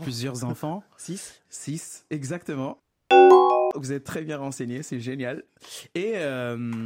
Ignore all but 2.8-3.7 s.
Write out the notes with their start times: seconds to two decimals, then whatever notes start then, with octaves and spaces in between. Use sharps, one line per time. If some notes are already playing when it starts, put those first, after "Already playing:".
3.11 C#4 F#4 B4 D5 G5
3.30 F#4 F#5 G#5 B5 C#6
3.50 D#5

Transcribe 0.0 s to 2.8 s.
Plusieurs enfants. Six. Six, exactement.